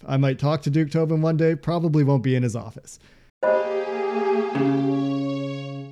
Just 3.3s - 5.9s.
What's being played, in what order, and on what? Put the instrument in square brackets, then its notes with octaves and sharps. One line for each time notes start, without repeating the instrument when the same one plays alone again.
[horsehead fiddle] A#3 G#4 [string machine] G4 [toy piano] C5 D#5 B5
[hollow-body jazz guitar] C#3
[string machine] C#5